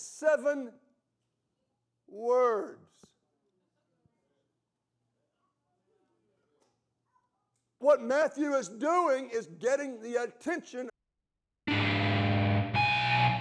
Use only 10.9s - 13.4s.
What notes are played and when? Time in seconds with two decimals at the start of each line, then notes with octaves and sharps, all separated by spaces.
11.68 G#2 D4
12.74 B1 G#5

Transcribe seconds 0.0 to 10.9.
seven words. What Matthew is doing is getting the attention